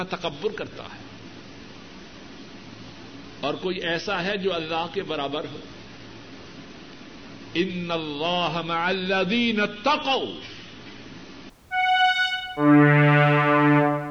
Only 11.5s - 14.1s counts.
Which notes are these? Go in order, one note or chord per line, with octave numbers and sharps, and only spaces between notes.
F#5
D3